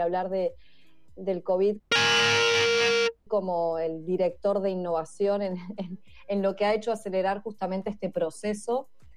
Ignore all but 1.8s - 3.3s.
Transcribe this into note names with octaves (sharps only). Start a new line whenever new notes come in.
A#4 G#5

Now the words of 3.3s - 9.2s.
como el director de innovación en, lo que ha hecho acelerar justamente este proceso.